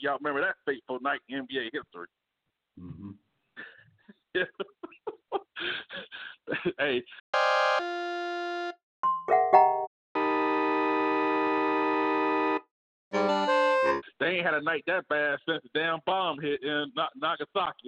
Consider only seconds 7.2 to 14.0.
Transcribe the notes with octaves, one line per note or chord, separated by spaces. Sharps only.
C5 D5 D#5 G5 G#5 F6
F4
C6
G#4 A#4 E5 F#5
G4 D#5 F#5 G5 A#5
D#4 G4 A#4 A5 B5 D#6
G#2 G3
D4
C5
C#2